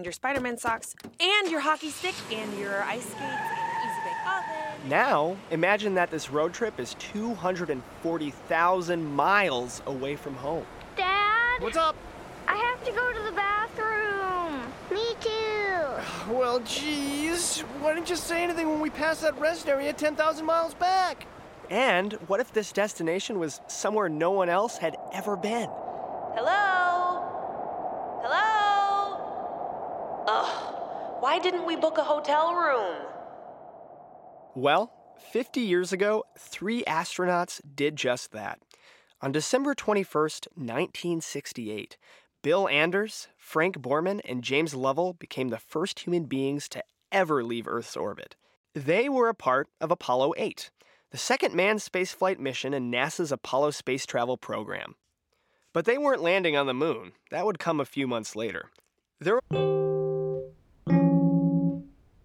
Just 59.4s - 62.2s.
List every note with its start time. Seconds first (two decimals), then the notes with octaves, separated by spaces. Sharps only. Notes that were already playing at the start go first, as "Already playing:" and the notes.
59.51 D#3 G4 C5
60.87 E3 F3 C#4